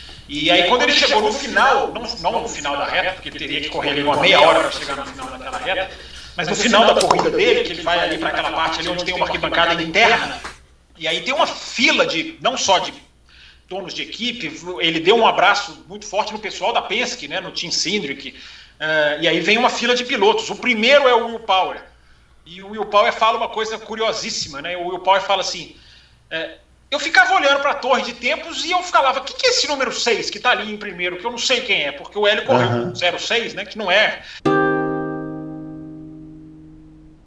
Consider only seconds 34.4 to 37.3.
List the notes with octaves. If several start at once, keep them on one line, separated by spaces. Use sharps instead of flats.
D#3 C4 G4